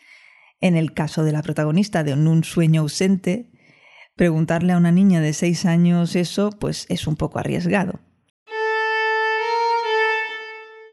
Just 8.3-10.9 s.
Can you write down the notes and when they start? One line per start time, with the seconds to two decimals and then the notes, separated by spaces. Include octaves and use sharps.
8.50 A4
9.40 A#4
9.85 A4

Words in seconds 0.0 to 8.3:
En el caso de la protagonista de Un sueño ausente, Preguntarle a una niña de seis años eso, pues es un poco arriesgado.